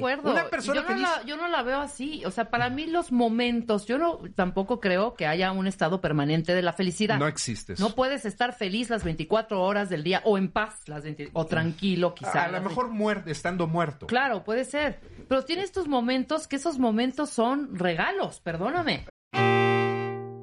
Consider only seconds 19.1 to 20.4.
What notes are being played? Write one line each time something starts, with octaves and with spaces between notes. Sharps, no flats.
A#2 G4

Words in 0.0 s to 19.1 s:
acuerdo. Una persona yo, no feliz- la, yo no la veo así. O sea, para mí los momentos, yo no tampoco creo que haya un estado permanente de la felicidad. No existe eso. No puedes estar feliz las 24 horas del día o en paz las 20 o tranquilo quizá. a lo mejor muerte, estando muerto. Claro, puede ser. Pero tienes tus momentos que esos momentos son regalos, perdóname.